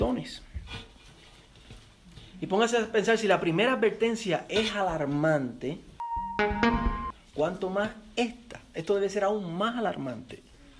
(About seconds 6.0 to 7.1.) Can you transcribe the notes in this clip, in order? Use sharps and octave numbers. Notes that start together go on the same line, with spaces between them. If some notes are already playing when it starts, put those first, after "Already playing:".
Already playing: A#5
G3
G#3 G#5
G#3 A#5
A#3
G#3 C6
G#3